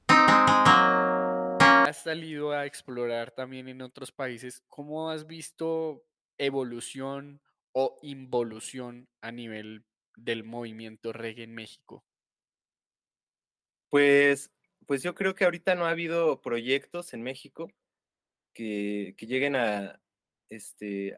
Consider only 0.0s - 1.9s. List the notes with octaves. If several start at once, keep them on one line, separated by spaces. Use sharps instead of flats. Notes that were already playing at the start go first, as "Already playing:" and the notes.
C4 D#4
G#3 C4
G#3
F#3 A#3
A#3 C#4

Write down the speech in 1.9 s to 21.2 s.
has salido a explorar también en otros países, ¿cómo has visto evolución o involución a nivel del movimiento reggae en México? Pues, pues yo creo que ahorita no ha habido proyectos en México que, que lleguen a, este,